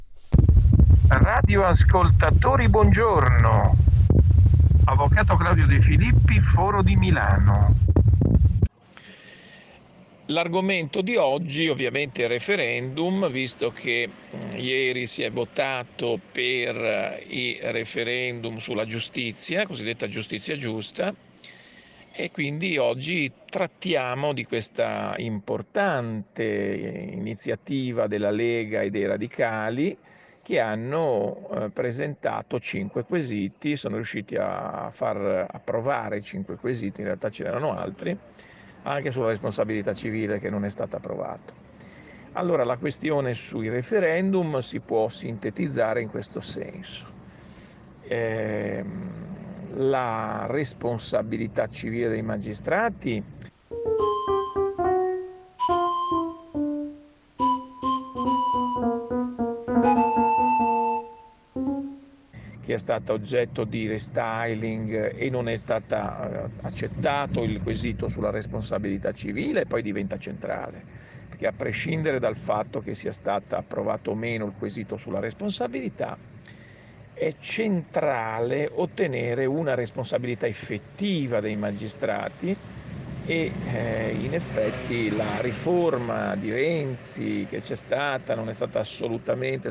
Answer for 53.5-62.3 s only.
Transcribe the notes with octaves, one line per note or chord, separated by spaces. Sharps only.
A#4
A4
G#4 C6
G4
G4
F4
F#4
B5
F4 C6
E4
D4
C4 B5
C4 C6
B3 C6
C4 B5
B3
B3
A#3
B3
A#3
B3
A#3
B3 G#5
A#3 A5
A#3
B3
A#3
C4
C#4